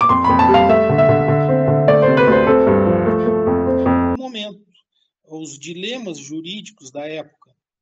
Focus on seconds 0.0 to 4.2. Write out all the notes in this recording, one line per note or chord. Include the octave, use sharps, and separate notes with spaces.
D6
F2 C6
F2 B5
A5
G3
F5
A3 E5
D3
E5
D3
D3
C4
D3
A3 D5
C5
C3
B4
D2 C5
C4 A4
G2
F3
A3
A3
F2
C4
F2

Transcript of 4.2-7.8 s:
momento, aos dilemas jurídicos da época.